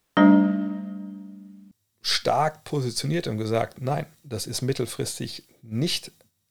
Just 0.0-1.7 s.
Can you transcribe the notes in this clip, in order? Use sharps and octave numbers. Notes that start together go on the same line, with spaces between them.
G3 A3 D4 D#4 C5 D#5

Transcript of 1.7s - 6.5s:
stark positioniert und gesagt, nein, das ist mittelfristig nicht